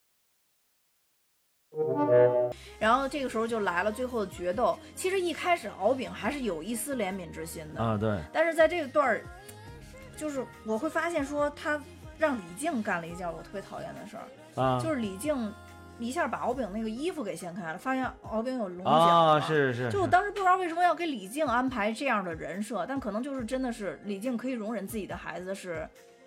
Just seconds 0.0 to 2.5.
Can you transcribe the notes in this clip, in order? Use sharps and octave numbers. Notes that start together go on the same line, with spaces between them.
D#3
C3
D4
B2